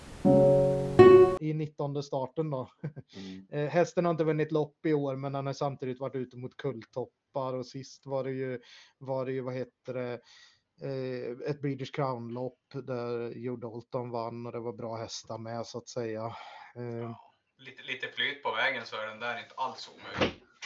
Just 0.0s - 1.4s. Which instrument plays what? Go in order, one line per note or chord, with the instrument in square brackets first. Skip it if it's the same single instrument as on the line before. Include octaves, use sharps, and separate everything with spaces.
[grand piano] C#3 F#3
[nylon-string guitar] F#4